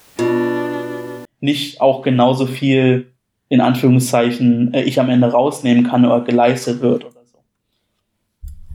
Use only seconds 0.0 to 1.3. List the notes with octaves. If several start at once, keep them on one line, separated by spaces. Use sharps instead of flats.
B2 D4 F4